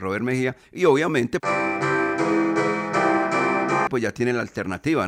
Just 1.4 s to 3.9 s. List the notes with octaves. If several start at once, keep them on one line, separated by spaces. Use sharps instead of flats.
G2 G3 C4 E4
G2 G3 C4 E4
G#2 E3 G#3 E4
G#2 E3 G#3 E4
C2 A#2 G3 C4 E4
C2 A#2 G3 C4 E4
A#2 F3 G#3 C4